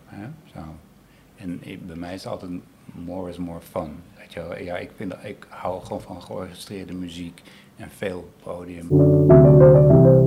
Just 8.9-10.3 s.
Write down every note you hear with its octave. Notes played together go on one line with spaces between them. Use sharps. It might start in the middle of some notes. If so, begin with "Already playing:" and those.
Already playing: F#2 D3 F#3
D5
D2 C3 F#3 E5
D5
C5
D5
C2 C3 E3 G3 E5
C5